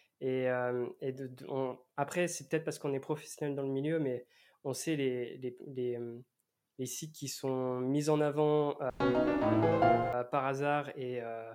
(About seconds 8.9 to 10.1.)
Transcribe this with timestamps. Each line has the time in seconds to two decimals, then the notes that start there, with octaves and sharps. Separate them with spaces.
9.00 B2 C#4
9.15 D#4
9.27 D4
9.41 A2 D#4
9.52 E4
9.62 E3 G#4
9.72 C5
9.82 A#2 F5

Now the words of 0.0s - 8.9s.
et, euh, après, c'est peut-être parce qu'on est professionnel dans le milieu, mais on sait les, euh, les sites qui sont mis en avant